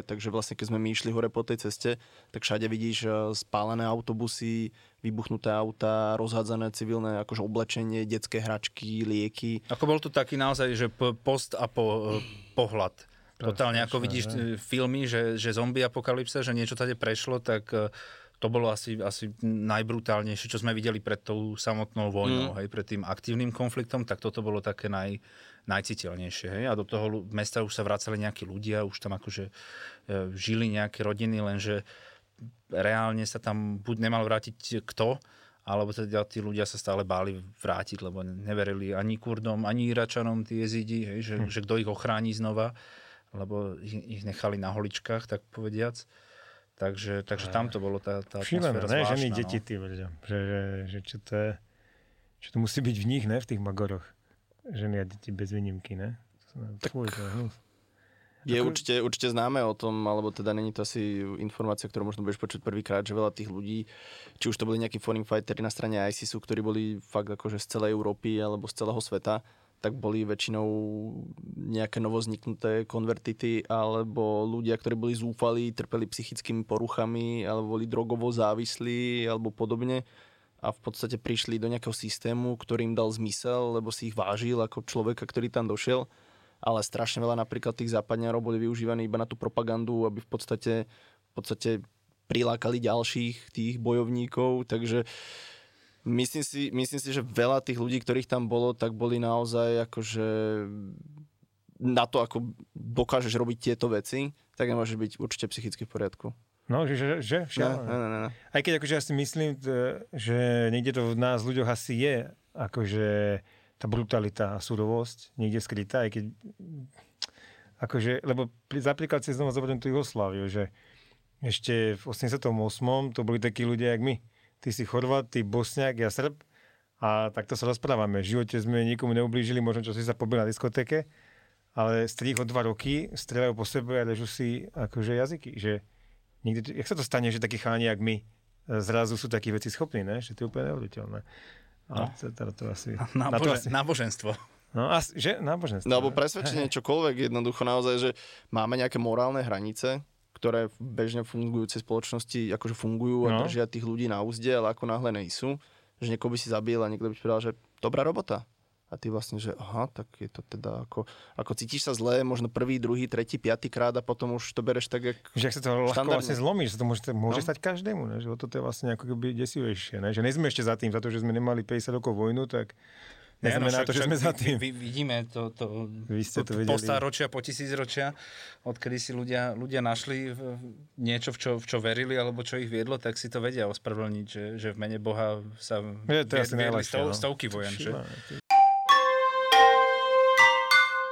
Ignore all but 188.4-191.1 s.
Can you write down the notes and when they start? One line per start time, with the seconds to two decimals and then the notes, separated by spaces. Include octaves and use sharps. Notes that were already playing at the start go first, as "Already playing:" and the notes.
188.50 G5
188.89 C5 C#6 A6
189.52 A#4 G5 A#6
190.38 A#5 D6 B6
190.71 D6 F#6 C7